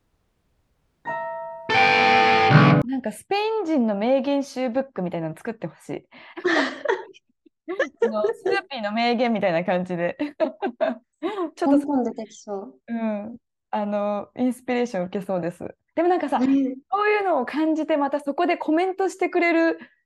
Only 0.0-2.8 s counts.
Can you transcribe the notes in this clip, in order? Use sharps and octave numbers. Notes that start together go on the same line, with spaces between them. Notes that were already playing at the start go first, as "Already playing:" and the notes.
E5 A#5 A#6
A4 B4 G5
B1 D3 E3 G#3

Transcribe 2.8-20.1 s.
なんかスペイン人の名言集ブックみたいなの作ってほしい。スヌーピーの名言みたいな感じで。ちょっと出てきそうん。あの、インスピレーション受けそうです。でもなんかさ、う。ねそういうのを感じて、またそこでコメントしてくれる、